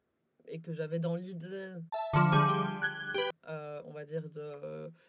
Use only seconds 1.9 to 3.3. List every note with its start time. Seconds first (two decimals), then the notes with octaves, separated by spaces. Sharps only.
1.92 E5 A5
2.13 D3 F3
2.32 D3 G3 G#4
2.49 G4
2.82 F#6 G#6 G7
3.14 G4 B4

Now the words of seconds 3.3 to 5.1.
on va dire, de,